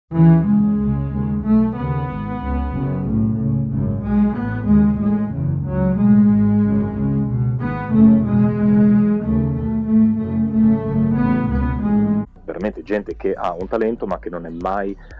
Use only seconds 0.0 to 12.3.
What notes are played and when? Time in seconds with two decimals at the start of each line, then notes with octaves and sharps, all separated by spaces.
0.13 D#2 C#3 E3
0.46 F#1 E2 C#3 G#3
0.78 C#2 C#3
1.11 D#2 C#3
1.43 B1 A2 A3
1.76 D#2 C#3 B3
2.08 G#1 G#2
2.41 C#2 C#3
2.73 F#1 F#2 C#3
3.06 B1 A2
3.38 C#2 C#3
3.71 G#1 F#2 C#3
4.03 B1 B2 G#3
4.36 A1 A2 B3
4.67 D#2 C#3 G#3
5.00 A1 A2 G#3
5.33 F#1 E2 C#3
5.65 C#2 C#3 F#3
5.98 B1 A2 G#3
6.30 G#1 G#2
6.63 G#1 F#2 C#3
6.95 C#2 C#3
7.28 C#2 B2
7.60 G#1 G#2 B3
7.93 F#1 F#2 C#3 A3
8.25 F#1 E2 B2 G#3
8.58 F#1 E2 B2
8.90 B1 B2
9.22 D#2 C#3 A3
9.55 B1 B2 A3
9.87 G#1 G#2 A3
10.20 F#1 F#2 C#3 A3
10.52 G#1 F#2 C#3 A3
10.85 G#1 F#2 C#3
11.17 A1 A2 B3
11.50 C#2 B2 B3
11.82 A1 G#2 G#3